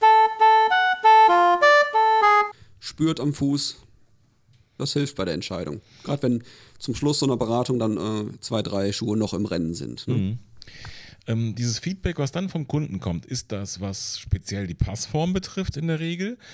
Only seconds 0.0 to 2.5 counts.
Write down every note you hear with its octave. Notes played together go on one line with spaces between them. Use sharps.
A4
A4
F#5
A4
F4
D5
A4
G#4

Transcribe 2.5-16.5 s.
spürt am Fuß. Das hilft bei der Entscheidung. Gerade wenn zum Schluss so einer Beratung dann äh, zwei, drei Schuhe noch im Rennen sind. Ne? Mhm. Ähm, dieses Feedback, was dann vom Kunden kommt, ist das, was speziell die Passform betrifft in der Regel?